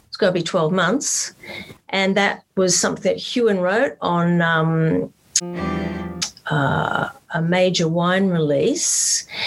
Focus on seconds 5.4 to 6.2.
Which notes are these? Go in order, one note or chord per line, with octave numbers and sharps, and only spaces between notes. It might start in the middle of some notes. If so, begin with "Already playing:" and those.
Already playing: F3
E2 E3 G3 D4 G4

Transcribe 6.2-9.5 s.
uh, a major wine release.